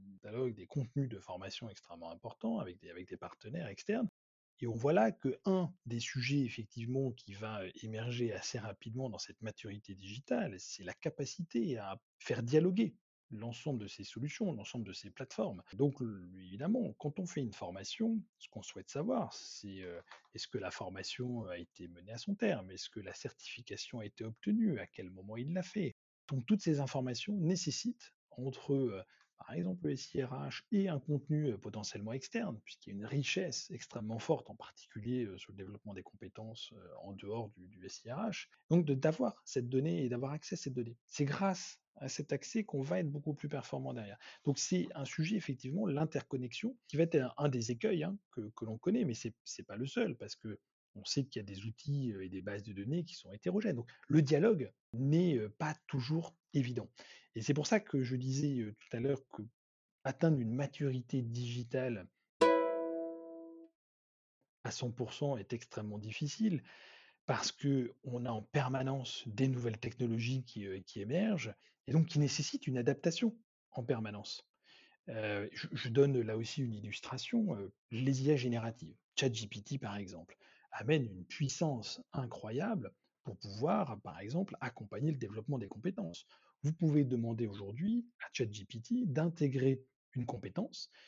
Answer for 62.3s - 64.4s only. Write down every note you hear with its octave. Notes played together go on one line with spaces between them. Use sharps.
E4 B4